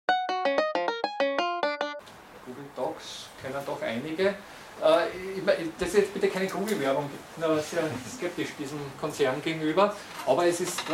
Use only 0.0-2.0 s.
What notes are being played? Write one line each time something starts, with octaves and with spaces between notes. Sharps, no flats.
F#5
F#4
C#4
D#5
F3
A#4
G#5
C#4
F4
D4
D4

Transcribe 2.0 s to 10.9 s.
Google Docs kennen doch einige. Äh, das ist jetzt bitte keine Google-Werbung, ich bin sehr skeptisch diesem Konzern gegenüber, aber es ist